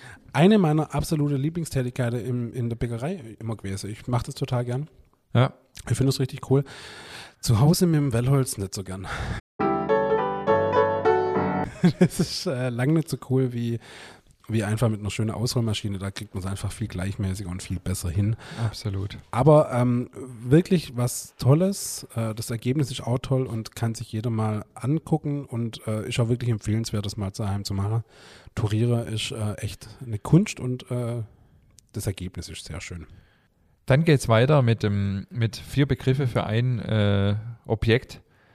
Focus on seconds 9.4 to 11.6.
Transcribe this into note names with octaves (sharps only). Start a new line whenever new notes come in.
E2 D3 G3 E4 G4
A4 C#5
A4
G4 B4
G1 G2 E3 A4 C#5
B4
A4 C#5
F#4 A4
G1 F#2 D3 F#3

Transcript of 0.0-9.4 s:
Eine meiner absoluten Lieblingstätigkeiten im, in der Bäckerei immer gewesen. Ich mache das total gern. Ja, Ich finde das richtig cool. Zu Hause mit dem Wellholz nicht so gern.